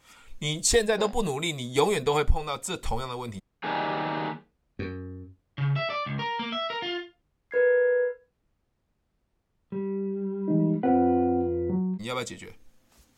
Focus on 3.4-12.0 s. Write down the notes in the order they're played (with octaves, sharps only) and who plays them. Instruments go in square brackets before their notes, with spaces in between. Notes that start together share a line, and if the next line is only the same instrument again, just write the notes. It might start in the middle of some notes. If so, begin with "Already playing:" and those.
[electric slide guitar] D#3 F#3 G3 A#3 G#4
[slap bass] F#2
[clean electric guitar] C#3
E5
D5
C#2
A#4
A#3
E5
A#4
F4
[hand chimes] A#4 B4 G#6 C7
[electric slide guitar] G3
[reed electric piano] E3 G#3 D#4
[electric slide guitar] F2 F4 B4 [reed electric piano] C4 F#5
[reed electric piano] F#3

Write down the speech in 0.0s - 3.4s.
你现在都不努力，你永远都会碰到这同样的问题。